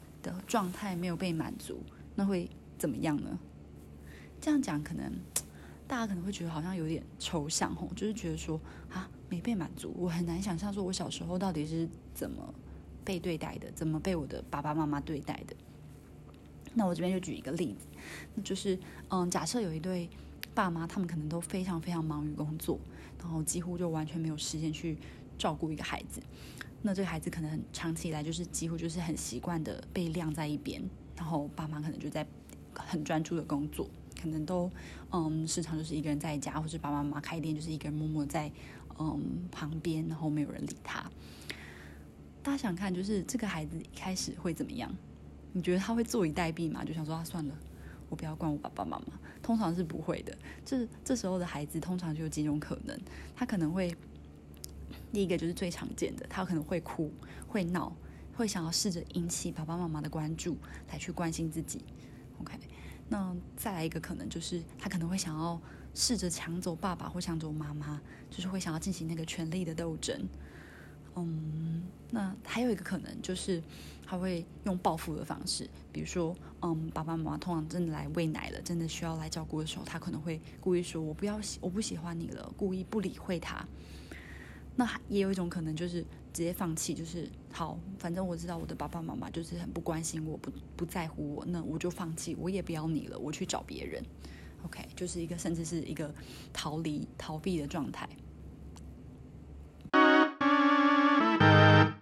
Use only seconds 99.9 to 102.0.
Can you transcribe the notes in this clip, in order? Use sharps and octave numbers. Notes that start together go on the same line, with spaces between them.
C#4 D#4 F#4
C#4 D4
A3 E4
G#2 D#3 A4 G5